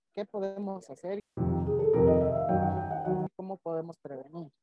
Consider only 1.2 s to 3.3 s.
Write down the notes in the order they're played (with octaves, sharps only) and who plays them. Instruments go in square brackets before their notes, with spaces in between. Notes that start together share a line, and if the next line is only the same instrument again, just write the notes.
[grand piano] F2 C3 D#3
[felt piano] G#4
A4
[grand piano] F2 C3 D#3 [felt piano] A#4
[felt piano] D#5
E5
F5
[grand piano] F#2 D#3 F#3 [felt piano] G5
[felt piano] F#5
G5
F#5
[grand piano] D#3 F#3 [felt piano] F#5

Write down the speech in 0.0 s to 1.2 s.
qué podemos hacer